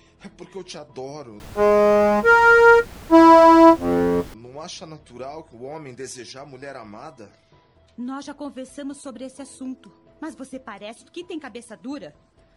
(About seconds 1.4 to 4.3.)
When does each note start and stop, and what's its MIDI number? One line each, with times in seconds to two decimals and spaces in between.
1.56 2.20 56
2.25 2.79 70
3.12 3.73 64
3.77 4.20 41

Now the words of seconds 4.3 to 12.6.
Não acha natural que o homem desejar a mulher amada? Nós já conversamos sobre esse assunto, mas você parece que tem cabeça dura.